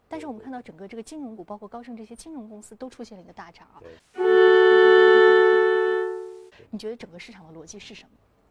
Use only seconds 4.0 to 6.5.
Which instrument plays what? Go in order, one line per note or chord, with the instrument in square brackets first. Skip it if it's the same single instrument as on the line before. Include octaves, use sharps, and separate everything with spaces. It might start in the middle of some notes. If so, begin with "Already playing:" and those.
[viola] F#4 A4